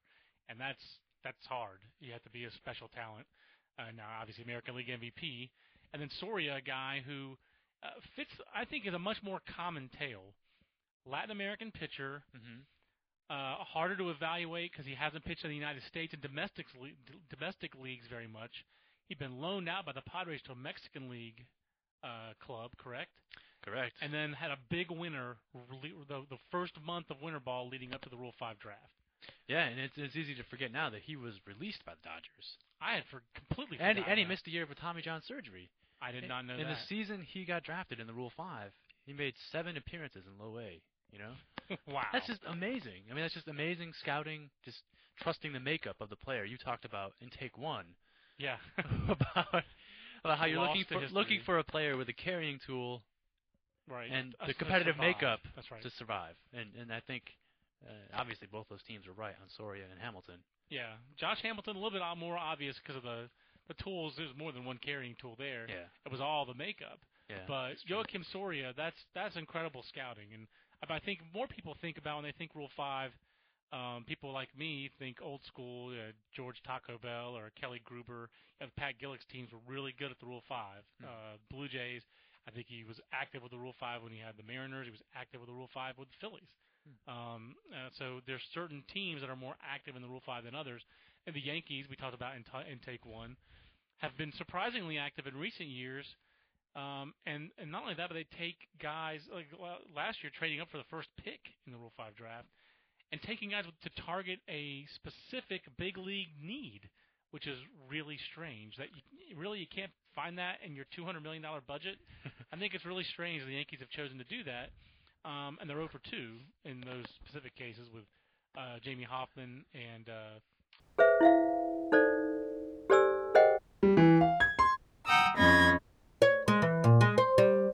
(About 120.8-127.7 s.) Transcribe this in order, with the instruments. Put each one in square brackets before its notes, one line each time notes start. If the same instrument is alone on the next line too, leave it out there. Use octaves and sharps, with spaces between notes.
[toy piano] G#4 B4 C5 E5
E4 E5 F5
D#4 A4 C5 D5
G4 A4 C5 D5 G#5 E6
G#4 A#4 C5 D#5 F#5 G5
[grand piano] G3
E3
F5
G#6
C6
[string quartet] F#5 G5 A#5 D#6 E6
F2 C#4 D#5 B5 G#6 A#6
[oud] C#5
G#3
E3
A#2
G#3
C5
G3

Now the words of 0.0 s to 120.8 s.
and that's that's hard. You have to be a special talent. Uh, now, obviously, American League MVP, and then Soria, a guy who uh, fits, I think, is a much more common tale. Latin American pitcher, hmm uh, harder to evaluate because he hasn't pitched in the United States and domestic domestic leagues very much. He'd been loaned out by the Padres to a Mexican League uh, club, correct? Correct. And then had a big winner the the first month of winter ball leading up to the Rule Five draft. yeah, and it's it's easy to forget now that he was released by the Dodgers, I had for completely and he, and he missed a year with Tommy John surgery. I did not know in that. In the season he got drafted in the Rule Five, he made seven appearances in Low A. You know, wow, that's just amazing. I mean, that's just amazing scouting, just trusting the makeup of the player. You talked about in take one yeah. about about how you're looking for history. looking for a player with a carrying tool right. and the competitive makeup right. to survive. And and I think uh, obviously both those teams were right on Soria and Hamilton. Yeah, Josh Hamilton a little bit more obvious because of the the tools. There's more than one carrying tool there. Yeah. It was all the makeup. Yeah, but. Joakim Soria, that's that's incredible scouting, and I think more people think about when they think Rule Five. Um, people like me think old school, uh, George Taco Bell or Kelly Gruber. Know, Pat Gillick's teams were really good at the Rule Five. Uh, Blue Jays, I think he was active with the Rule Five when he had the Mariners. He was active with the Rule Five with the Phillies. Um, uh, so there's certain teams that are more active in the Rule Five than others. And the Yankees, we talked about in, t- in Take One, have been surprisingly active in recent years. Um, and and not only that, but they take guys like well, last year trading up for the first pick in the Rule Five draft, and taking guys to target a specific big league need, which is really strange. That you, really you can't find that in your two hundred million dollar budget. I think it's really strange the Yankees have chosen to do that, um, and they're over 2 in those specific cases with uh, Jamie Hoffman and uh,